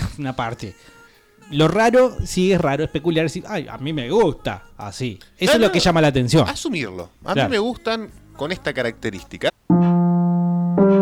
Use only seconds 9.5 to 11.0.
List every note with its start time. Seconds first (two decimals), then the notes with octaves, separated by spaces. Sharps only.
9.70 F3
10.78 G3